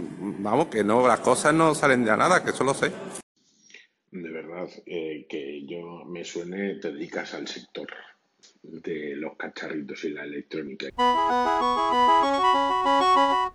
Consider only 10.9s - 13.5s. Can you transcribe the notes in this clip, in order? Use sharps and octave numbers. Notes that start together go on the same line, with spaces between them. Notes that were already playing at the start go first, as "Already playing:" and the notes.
B3 B5
E4 G#4
B3 F#5
E4 G#4
B3 C#6
E4 G#4
B3 B5
E4 G#4
C#4 C#6
C#6
F#4
B5
C#4
F#4
C#4 B5
F#4 C#6
C#4 B5
F#4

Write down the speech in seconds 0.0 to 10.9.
Vamos, que no, las cosas no salen de nada, que eso lo sé de verdad, eh, que yo me suene, te dedicas al sector de los cacharritos y la electrónica